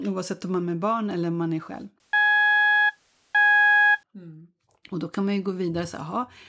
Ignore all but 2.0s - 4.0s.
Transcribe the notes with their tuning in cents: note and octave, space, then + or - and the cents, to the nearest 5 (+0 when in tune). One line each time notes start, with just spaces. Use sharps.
G#5 +10
G#5 +0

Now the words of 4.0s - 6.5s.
Mm. Och då kan man ju gå vidare och säga, "Jaha,